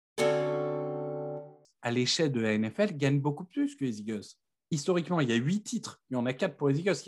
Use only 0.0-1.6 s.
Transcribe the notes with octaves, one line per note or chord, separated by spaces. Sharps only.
D3 C4 C#4 F#4 A4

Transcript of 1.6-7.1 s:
à l'échelle de la NFL, gagnent beaucoup plus que les Eagles. Historiquement, il y a huit titres, il y en a quatre pour les Eagles, il